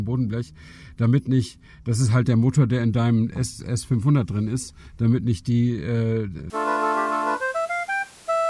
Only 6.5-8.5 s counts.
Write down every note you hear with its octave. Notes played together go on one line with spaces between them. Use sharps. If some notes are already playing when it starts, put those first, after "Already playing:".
A3 D4 F4 A4
B4
A4
G4
A4
B4
C5
E5
F5
G5
E5